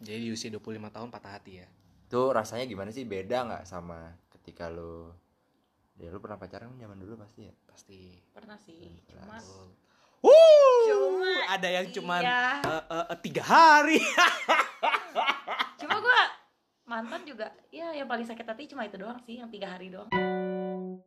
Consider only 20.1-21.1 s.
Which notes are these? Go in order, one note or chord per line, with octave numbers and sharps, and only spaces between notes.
F#3 D5 F#5 B5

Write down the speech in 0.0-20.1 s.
Jadi di usia 25 tahun patah hati ya. Tuh rasanya gimana sih beda nggak sama ketika lu ya lu pernah pacaran kan zaman dulu pasti ya. Pasti. Pernah sih. Cuma Wuh, Cuma ada yang cuman iya. eh, eh, eh, tiga hari. cuma gua mantan juga ya yang paling sakit hati cuma itu doang sih yang tiga hari doang